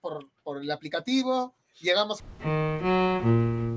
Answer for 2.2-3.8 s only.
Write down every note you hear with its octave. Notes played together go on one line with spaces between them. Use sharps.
D#3
F#3
A#2